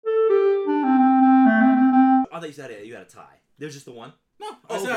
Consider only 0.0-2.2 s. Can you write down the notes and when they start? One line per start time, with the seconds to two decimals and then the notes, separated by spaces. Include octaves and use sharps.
0.06 A4
0.30 G4
0.67 D4
0.84 C4
0.99 C4
1.21 C4
1.46 A3
1.61 C4
1.76 C4
1.92 C4